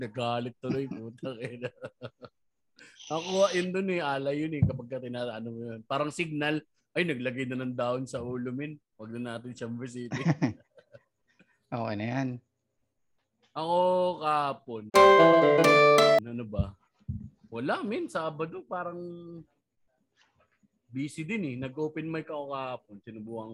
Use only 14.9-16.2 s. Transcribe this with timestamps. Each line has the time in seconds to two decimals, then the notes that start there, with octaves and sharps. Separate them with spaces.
14.95 G3 C5
15.19 E3
15.33 E3
15.42 D3
15.58 E3
15.64 D3 D5
15.98 E5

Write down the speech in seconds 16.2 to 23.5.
ano ba? Wala, men. Sabado, parang busy din eh. Nag-open mic ako kahapon. Sinubukan